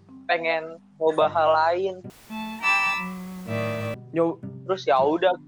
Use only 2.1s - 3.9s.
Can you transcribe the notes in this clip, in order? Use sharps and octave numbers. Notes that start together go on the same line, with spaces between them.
A3 A5
G5 A#5 B5 D6 E6 A6
F#3
A2 D#3 D5 E5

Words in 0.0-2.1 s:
pengen nyoba hal lain.